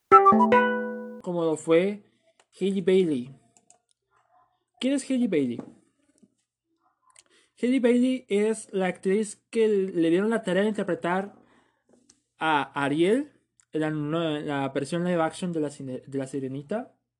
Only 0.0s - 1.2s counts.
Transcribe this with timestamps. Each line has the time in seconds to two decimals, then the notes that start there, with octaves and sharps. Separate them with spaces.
0.12 G4 E6
0.25 D6
0.32 A3
0.39 B5
0.52 B4 B5